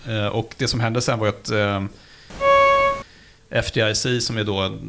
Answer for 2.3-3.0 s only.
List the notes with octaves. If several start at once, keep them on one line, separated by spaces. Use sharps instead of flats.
C#5